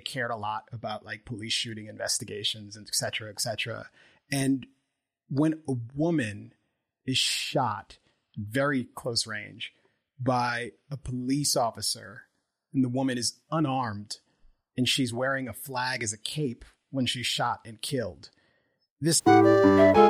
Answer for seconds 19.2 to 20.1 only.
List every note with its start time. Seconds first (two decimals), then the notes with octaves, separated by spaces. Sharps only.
19.26 A2 G4 F#5
19.44 D5
19.63 G2
19.77 E5
19.94 G#3 F4 A4 G#5